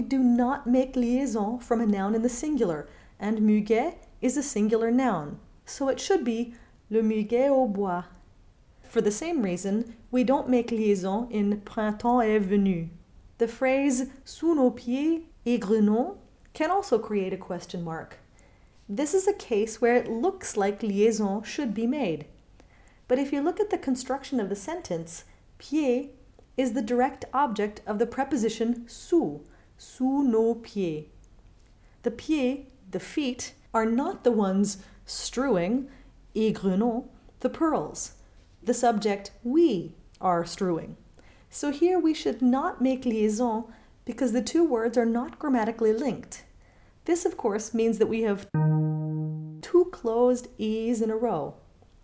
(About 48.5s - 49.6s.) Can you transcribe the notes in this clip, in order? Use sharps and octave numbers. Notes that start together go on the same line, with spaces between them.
D#3